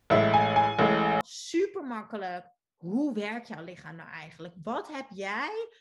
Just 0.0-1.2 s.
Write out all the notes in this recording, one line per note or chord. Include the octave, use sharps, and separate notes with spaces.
A1 A2 G#3 E5
G#5
G#5
A1 A2 G#3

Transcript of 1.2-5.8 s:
Super makkelijk hoe werkt jouw lichaam nou eigenlijk? Wat heb jij